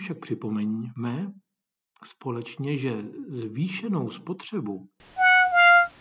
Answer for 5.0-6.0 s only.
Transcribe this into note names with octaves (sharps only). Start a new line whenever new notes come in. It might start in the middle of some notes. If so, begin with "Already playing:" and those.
F#5
F5